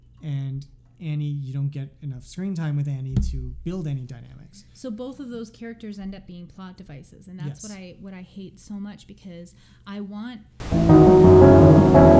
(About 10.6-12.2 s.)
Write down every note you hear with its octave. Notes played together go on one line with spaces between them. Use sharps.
A1
G#1 D#4 F#4
F#3
F#2
C#3 C#4 E4
G#1
F#3
E1 C#4 E4